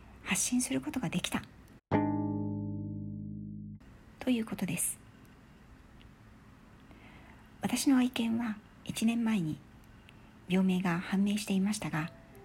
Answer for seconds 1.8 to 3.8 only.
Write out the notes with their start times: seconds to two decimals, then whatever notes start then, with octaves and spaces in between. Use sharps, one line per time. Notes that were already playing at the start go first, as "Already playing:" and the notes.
1.91 G#1 G#2 G#3 D4